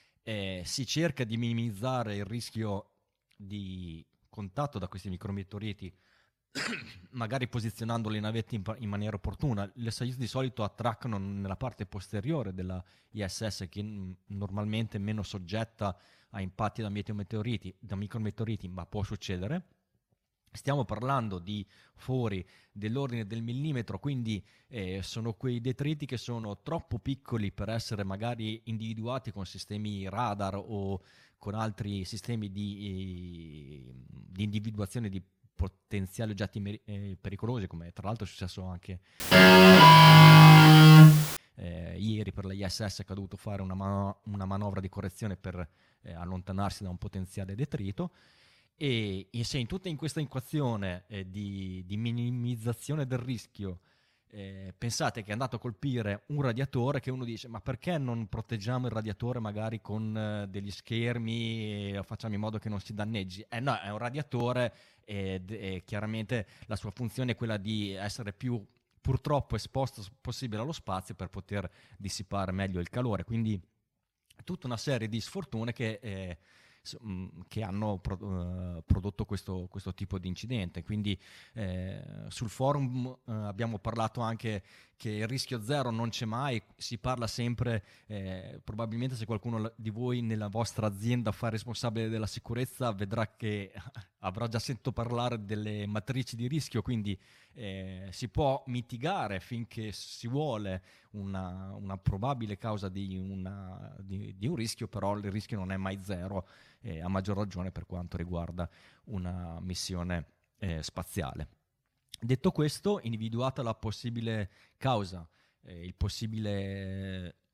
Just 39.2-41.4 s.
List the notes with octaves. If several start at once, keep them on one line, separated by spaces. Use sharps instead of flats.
F#2
D#3 B5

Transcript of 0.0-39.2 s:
Eh, si cerca di minimizzare il rischio di contatto da questi micrometeoriti magari posizionando le navette in, in, maniera opportuna. Le Soyuz di solito attraccano nella parte posteriore della ISS che n- normalmente è meno soggetta a impatti da, da micrometeoriti, ma può succedere Stiamo parlando di fori dell'ordine del millimetro, quindi eh, sono quei detriti che sono troppo piccoli per essere magari individuati con sistemi radar o con altri sistemi di, eh, di individuazione di potenziali oggetti eh, pericolosi, come tra l'altro è successo anche